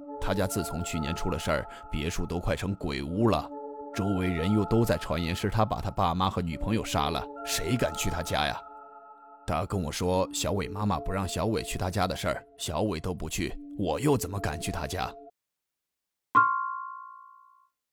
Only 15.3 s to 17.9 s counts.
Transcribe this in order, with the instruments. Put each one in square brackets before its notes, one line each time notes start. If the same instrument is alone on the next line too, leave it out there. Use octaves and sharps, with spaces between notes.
[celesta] C6 C#6 F6